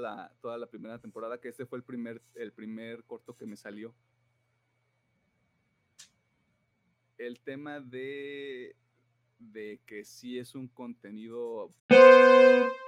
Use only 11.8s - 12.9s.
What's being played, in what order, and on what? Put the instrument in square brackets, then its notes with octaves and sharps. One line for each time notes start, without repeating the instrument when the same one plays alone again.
[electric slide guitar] B3 [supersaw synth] C5